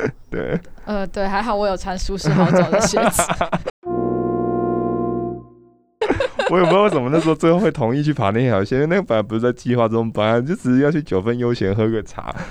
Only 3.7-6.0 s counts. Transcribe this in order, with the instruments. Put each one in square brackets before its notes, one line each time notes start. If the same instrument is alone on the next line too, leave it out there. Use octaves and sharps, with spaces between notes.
[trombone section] B1 A#3 F4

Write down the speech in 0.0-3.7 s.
对。呃，对，还好我有穿舒适好走的鞋子。